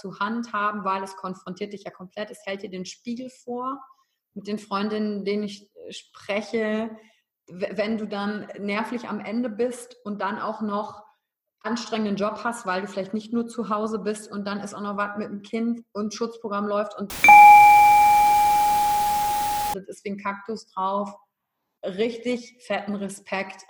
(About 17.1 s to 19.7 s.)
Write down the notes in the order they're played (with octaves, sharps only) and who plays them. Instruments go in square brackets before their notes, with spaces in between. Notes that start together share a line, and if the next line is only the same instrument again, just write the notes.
[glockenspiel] G#5 D7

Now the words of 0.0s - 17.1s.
zu handhaben, weil es konfrontiert dich ja komplett. Es hält dir den Spiegel vor. Mit den Freundinnen, denen ich äh, spreche, wenn du dann nervlich am Ende bist und dann auch noch anstrengenden Job hast, weil du vielleicht nicht nur zu Hause bist und dann ist auch noch was mit dem Kind und Schutzprogramm läuft und